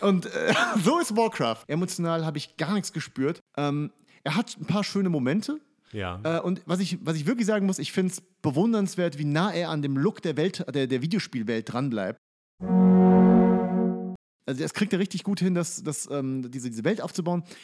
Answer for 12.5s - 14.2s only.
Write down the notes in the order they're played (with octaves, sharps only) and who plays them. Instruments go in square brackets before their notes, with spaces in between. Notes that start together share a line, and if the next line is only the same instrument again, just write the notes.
[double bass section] F#3 A#3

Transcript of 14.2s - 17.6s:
Also das kriegt er richtig gut hin, das, das, ähm, diese, diese Welt aufzubauen.